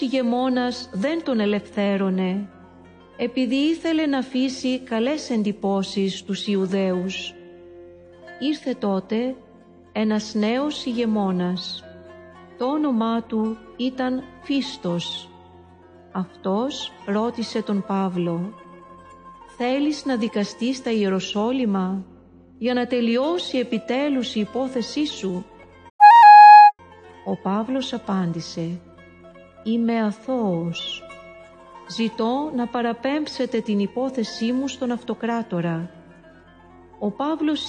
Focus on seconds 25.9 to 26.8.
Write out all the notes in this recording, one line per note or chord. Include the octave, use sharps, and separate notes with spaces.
G#5
A#5
G#5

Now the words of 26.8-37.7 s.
Ο Παύλος απάντησε «Είμαι αθώος. Ζητώ να παραπέμψετε την υπόθεσή μου στον αυτοκράτορα». ο Παύλος